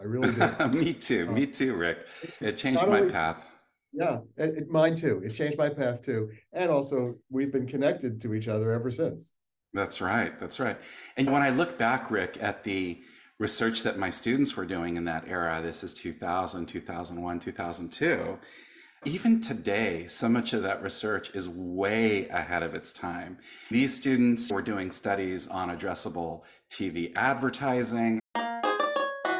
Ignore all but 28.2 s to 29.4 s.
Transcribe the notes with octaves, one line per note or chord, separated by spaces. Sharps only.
A#3
G#4 C5
D5
C#5
E3 F#4